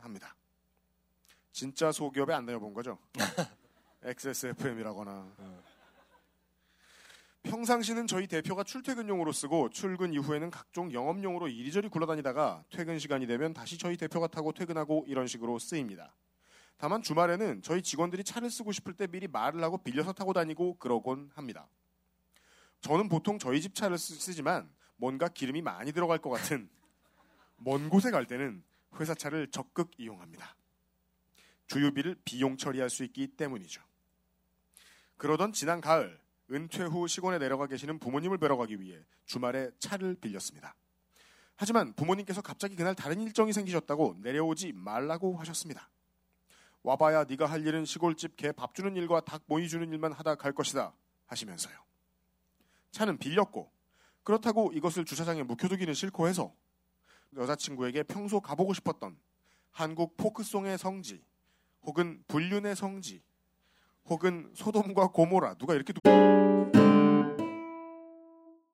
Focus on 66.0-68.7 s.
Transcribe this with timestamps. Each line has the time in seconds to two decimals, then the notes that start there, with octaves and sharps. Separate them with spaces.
66.05 G3 C4 D4 G#4
66.74 D3 G3 G#3 C4 D#4
67.39 E4